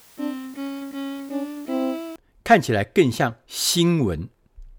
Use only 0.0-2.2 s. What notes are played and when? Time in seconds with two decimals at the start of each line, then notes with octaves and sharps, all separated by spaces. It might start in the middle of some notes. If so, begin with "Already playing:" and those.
0.18 C4 D4
0.56 C#4
0.93 C#4
1.30 C#4 D4
1.67 C4 E4